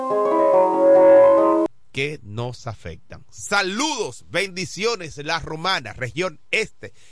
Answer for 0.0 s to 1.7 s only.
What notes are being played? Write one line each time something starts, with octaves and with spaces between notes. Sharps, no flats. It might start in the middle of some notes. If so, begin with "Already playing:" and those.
Already playing: C4 C5
G#3 G#4
C#5
E4
D#5
F#3
C#4
F#3 F#5
A5
E4
C6
G#3 D#6